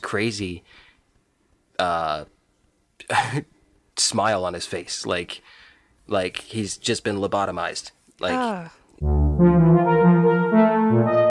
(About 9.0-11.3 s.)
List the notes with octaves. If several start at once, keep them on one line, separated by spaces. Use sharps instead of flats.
D2
F3
E3
F4
A#4
F3
A#4
A3
A#2
D#5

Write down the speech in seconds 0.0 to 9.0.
crazy uh smile on his face like like he's just been lobotomized like Ah.